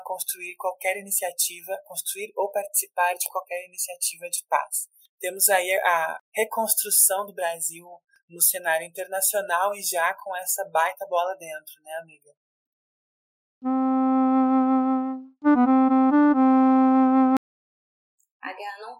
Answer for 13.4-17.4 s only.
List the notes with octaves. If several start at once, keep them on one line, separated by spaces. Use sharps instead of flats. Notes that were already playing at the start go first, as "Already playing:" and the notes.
C4
D4
B3
C4
C4
D4
C4